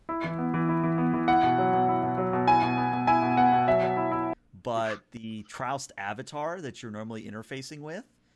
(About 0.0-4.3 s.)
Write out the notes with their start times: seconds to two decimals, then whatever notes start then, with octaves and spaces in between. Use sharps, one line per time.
0.09 E4
0.24 E3
0.38 B3
0.54 E3
0.69 E4
0.83 E3
0.98 B3
1.13 E3
1.28 E4 F#5
1.43 B2
1.58 F#3
1.73 B2
1.89 E4
2.03 B2
2.18 F#3
2.33 B2
2.48 E4 G#5
2.62 B2
2.77 B3
2.93 B2
3.07 E4 G#5
3.22 B2
3.37 B3 F#5
3.52 B2
3.67 F#3 E5
3.82 F#3
3.97 E4
4.12 E4